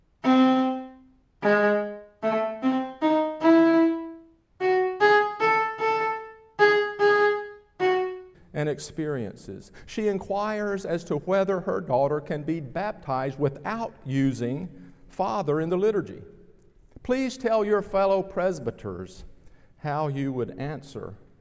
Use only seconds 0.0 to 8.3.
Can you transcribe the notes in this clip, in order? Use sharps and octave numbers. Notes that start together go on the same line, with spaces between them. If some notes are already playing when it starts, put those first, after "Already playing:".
C4
G#3
A3
C4
D#4
E4
F#4
G#4
A4
A4
G#4
G#4
F#4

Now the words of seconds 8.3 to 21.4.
and experiences. She inquires as to whether her daughter can be baptized without using father in the liturgy. Please tell your fellow presbyters how you would answer